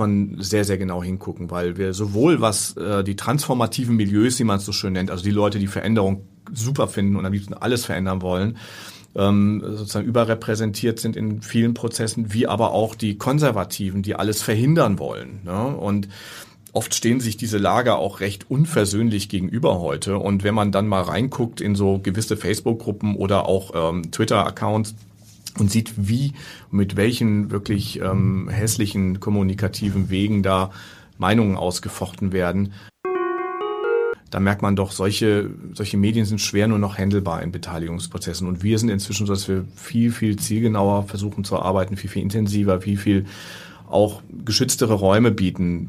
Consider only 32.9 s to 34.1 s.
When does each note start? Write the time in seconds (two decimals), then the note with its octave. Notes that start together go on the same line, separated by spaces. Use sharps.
33.05 F#4
33.15 F4
33.38 F#4
33.61 G#4
33.84 A#4